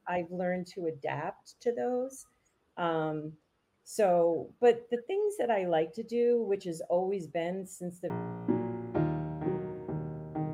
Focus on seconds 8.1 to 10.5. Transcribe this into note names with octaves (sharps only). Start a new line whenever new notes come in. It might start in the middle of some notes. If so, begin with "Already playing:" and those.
Already playing: A#1
A#2 F#3
D#2 D#4 F4
D#3 F#3
D#2
D#3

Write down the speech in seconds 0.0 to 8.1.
I've learned to adapt to those. Um, so, but the things that I like to do, which has always been since the